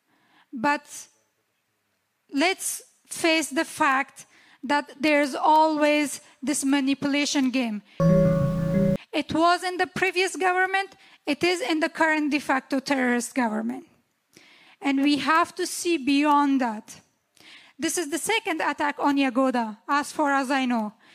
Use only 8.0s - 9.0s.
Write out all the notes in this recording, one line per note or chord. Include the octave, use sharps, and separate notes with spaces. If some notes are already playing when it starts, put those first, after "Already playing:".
Already playing: E3 C#5
G3
C#3
C#3
E3
G3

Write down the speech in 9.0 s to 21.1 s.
It was in the previous government, it is in the current de facto terrorist government. And we have to see beyond that. This is the second attack on Jagoda, as far as I know.